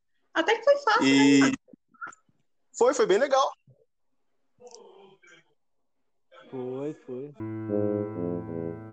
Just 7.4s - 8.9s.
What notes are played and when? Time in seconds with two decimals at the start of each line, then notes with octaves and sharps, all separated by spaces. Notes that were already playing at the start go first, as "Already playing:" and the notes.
Already playing: A2
7.69 G#2
8.16 F2
8.48 E2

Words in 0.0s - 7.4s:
Até que foi fácil, e... né? Foi, foi bem legal. Foi, foi.